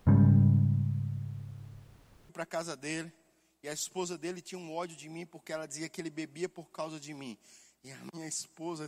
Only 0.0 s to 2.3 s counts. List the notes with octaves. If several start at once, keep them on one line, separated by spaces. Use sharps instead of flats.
G#2 C#3 G3